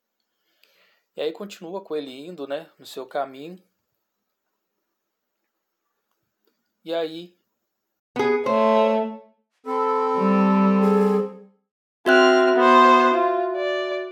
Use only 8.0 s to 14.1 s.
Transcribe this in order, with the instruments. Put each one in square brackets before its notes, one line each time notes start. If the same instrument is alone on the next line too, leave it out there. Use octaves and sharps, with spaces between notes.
[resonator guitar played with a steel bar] B3 G#4
[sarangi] A3 [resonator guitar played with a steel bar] C5 [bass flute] C#5
[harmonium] C4 A4 [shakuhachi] B5
[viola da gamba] G3
[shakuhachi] G#4
[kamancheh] C4 F6 [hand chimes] F#4 E5 F#6
[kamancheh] B3 C5
F4
D5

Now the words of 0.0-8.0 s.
E aí continua com ele indo, né, no seu caminho. E aí